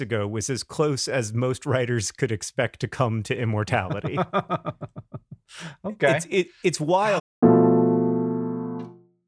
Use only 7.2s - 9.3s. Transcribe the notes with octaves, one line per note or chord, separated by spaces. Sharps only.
B2 F3 A3